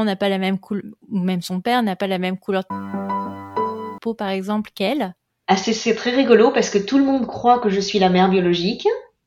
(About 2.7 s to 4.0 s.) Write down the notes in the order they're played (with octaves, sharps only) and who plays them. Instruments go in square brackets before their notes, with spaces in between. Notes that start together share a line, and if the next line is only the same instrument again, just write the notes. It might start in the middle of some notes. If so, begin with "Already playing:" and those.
Already playing: [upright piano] G2 B5
G3
B5
G2
A3 B5